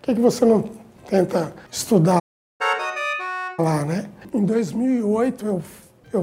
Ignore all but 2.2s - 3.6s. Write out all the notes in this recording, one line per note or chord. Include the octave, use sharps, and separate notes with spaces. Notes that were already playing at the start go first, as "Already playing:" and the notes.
A4 A#4 C5 C#5 F#5 A#5
F#4 D#5 D#6
D5 D#6
F#4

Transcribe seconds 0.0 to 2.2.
que, que você não tenta estudar